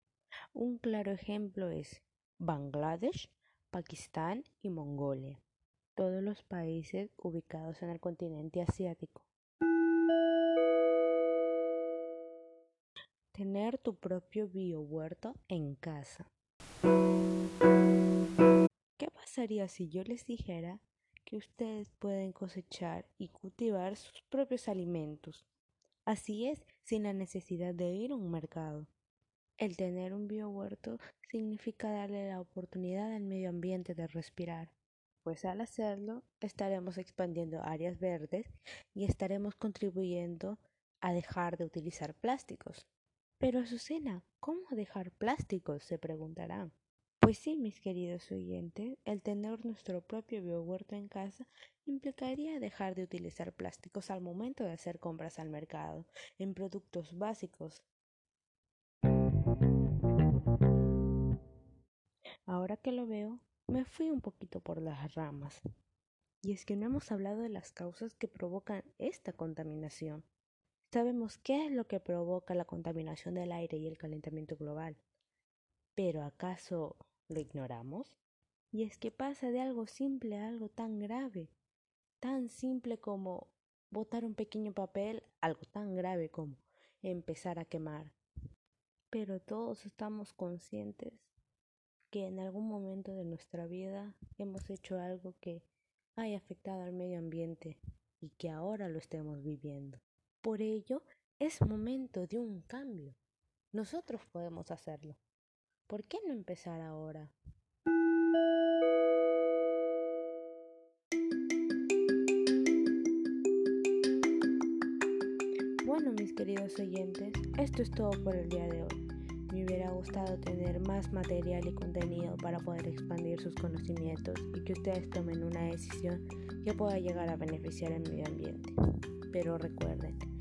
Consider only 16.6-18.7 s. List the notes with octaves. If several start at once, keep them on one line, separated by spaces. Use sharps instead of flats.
F#3 E4 B4
F#3 E4 B4
F#3 E4 B4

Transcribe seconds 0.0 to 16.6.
Un claro ejemplo es Bangladesh, Pakistán y Mongolia, todos los países ubicados en el continente asiático. Tener tu propio biohuerto en casa.